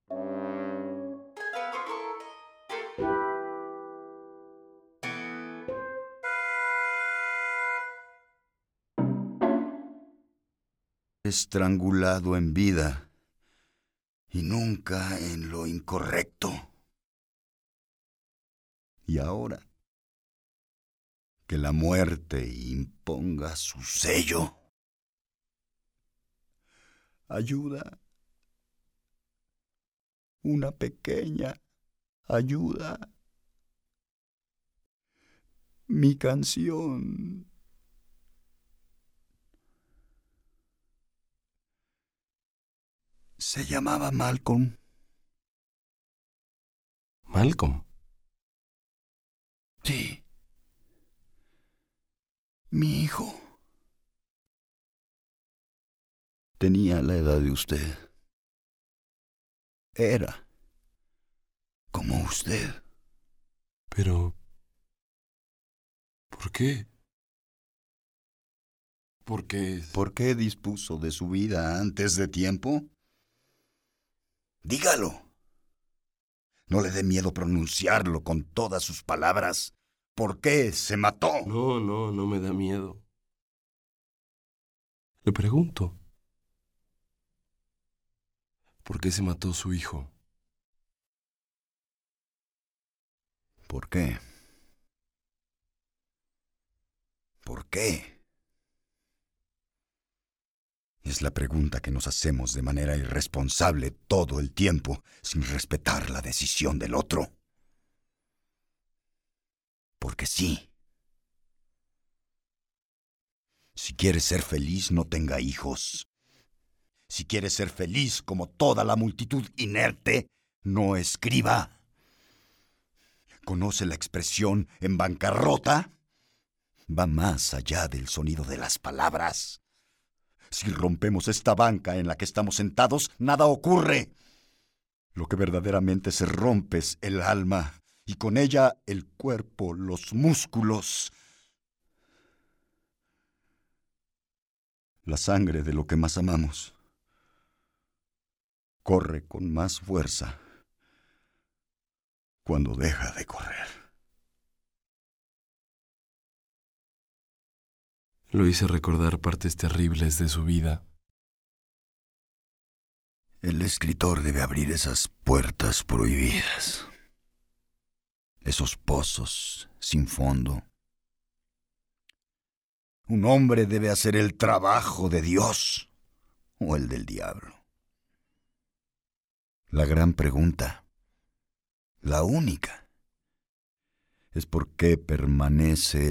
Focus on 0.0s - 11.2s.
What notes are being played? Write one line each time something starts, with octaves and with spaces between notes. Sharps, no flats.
G2 C#4 E5
G#4 G#5
B3 B4 E5 F5
F4 C5 C#6 D#6
E4 A4 A#4 C#6
D#5
A3 A#3 F4 G4
E4 G4 B4
E3 A3 B3
C5
B4 F5
C3 G3 B3 C#4 D#4
A#3 C#4 D4 F4 C#5 E5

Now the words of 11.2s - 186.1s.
estrangulado en vida y nunca en lo incorrecto. Y ahora, que la muerte imponga su sello. Ayuda. Una pequeña ayuda. Mi canción Se llamaba Malcolm. ¿Malcolm? Sí. Mi hijo. Tenía la edad de usted. Era como usted. Pero... ¿Por qué? ¿Por qué? ¿Por qué dispuso de su vida antes de tiempo? Dígalo. No le dé miedo pronunciarlo con todas sus palabras. ¿Por qué se mató? No, no, no me da miedo. Le pregunto. ¿Por qué se mató su hijo? ¿Por qué? ¿Por qué? Es la pregunta que nos hacemos de manera irresponsable todo el tiempo, sin respetar la decisión del otro. Porque sí. Si quiere ser feliz, no tenga hijos. Si quiere ser feliz como toda la multitud inerte, no escriba. ¿Conoce la expresión en bancarrota? Va más allá del sonido de las palabras. Si rompemos esta banca en la que estamos sentados, nada ocurre. Lo que verdaderamente se rompe es el alma, y con ella el cuerpo, los músculos. La sangre de lo que más amamos corre con más fuerza cuando deja de correr. Lo hice recordar partes terribles de su vida El escritor debe abrir esas puertas prohibidas, esos pozos sin fondo. Un hombre debe hacer el trabajo de Dios o el del diablo. La gran pregunta, la única, es por qué permanece